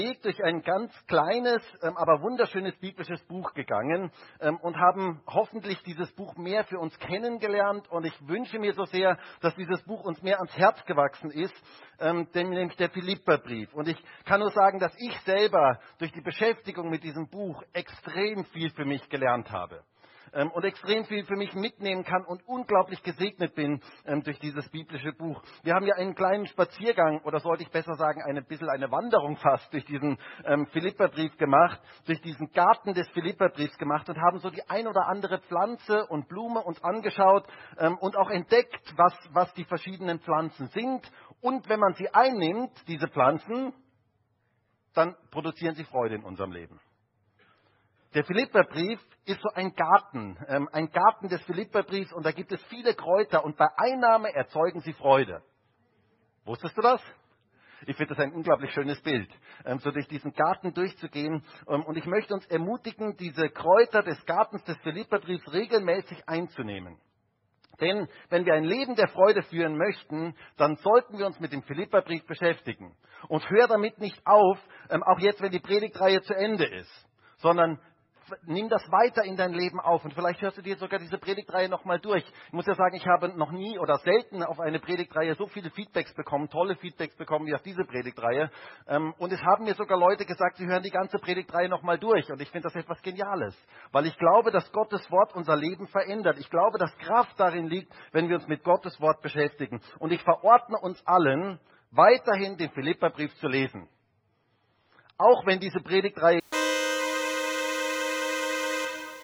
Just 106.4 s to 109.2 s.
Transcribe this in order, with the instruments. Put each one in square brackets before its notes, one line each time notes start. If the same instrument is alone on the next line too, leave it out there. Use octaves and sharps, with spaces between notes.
[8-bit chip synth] D#4 B4 C5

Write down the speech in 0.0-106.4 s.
Weg durch ein ganz kleines, ähm, aber wunderschönes biblisches Buch gegangen ähm, und haben hoffentlich dieses Buch mehr für uns kennengelernt. Und ich wünsche mir so sehr, dass dieses Buch uns mehr ans Herz gewachsen ist, nämlich der Philipperbrief. Und ich kann nur sagen, dass ich selber durch die Beschäftigung mit diesem Buch extrem viel für mich gelernt habe ähm, und extrem viel für mich mitnehmen kann und unglaublich gesegnet bin ähm, durch dieses biblische Buch. Wir haben ja einen kleinen Spaziergang oder sollte ich besser sagen, ein bisschen eine Wanderung fast durch diesen ähm, Philipperbrief gemacht, durch diesen Garten des Philipperbriefs gemacht und haben so die ein oder andere Pflanze und Blume uns angeschaut ähm, und auch entdeckt, was, was die verschiedenen Pflanzen sind. Und wenn man sie einnimmt, diese Pflanzen, dann produzieren sie Freude in unserem Leben. Der Philipperbrief ist so ein Garten, ähm, ein Garten des Philipperbriefs und da gibt es viele Kräuter und bei Einnahme erzeugen sie Freude. Wusstest du das? Ich finde das ein unglaublich schönes Bild, ähm, so durch diesen Garten durchzugehen. Ähm, und ich möchte uns ermutigen, diese Kräuter des Gartens des Philipperbriefs regelmäßig einzunehmen. Denn wenn wir ein Leben der Freude führen möchten, dann sollten wir uns mit dem Philipperbrief beschäftigen. Und hör damit nicht auf, ähm, auch jetzt, wenn die Predigtreihe zu Ende ist, sondern nimm das weiter in dein Leben auf und vielleicht hörst du dir sogar diese Predigtreihe nochmal durch. Ich muss ja sagen, ich habe noch nie oder selten auf eine Predigtreihe so viele Feedbacks bekommen, tolle Feedbacks bekommen wie auf diese Predigtreihe. Ähm, und es haben mir sogar Leute gesagt, sie hören die ganze Predigtreihe nochmal durch. Und ich finde das etwas Geniales, weil ich glaube, dass Gottes Wort unser Leben verändert. Ich glaube, dass Kraft darin liegt, wenn wir uns mit Gottes Wort beschäftigen. Und ich verordne uns allen, weiterhin den Philipperbrief zu lesen auch wenn diese Predigtreihe